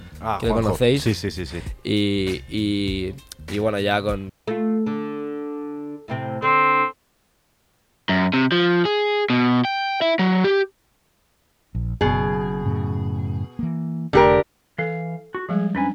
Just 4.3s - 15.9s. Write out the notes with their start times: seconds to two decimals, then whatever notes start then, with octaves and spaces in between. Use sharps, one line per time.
4.47 A3 F4
4.86 D3
6.08 A2 C3 C4
6.42 D3 C4
8.09 F#2
8.33 C3
8.52 F3
8.85 G#4
9.30 B2
9.65 G5
10.02 E4
10.19 F#3
10.44 G4
11.75 A#1
12.01 F#1 F#2 B2 G#4
12.66 F#2 A2 C#3
13.59 E3 A#3
14.13 F1 D3 A3 G4 A#4
14.78 E3 A4 F5
15.35 F#4
15.49 F3 G3 G#3 G#4
15.75 F2 C#4 D4 B4 G#5